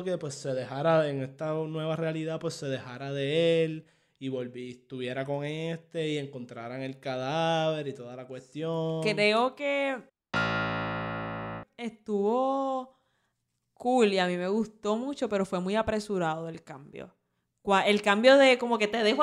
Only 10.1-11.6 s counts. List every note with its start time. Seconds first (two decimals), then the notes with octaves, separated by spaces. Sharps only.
10.34 A1 F6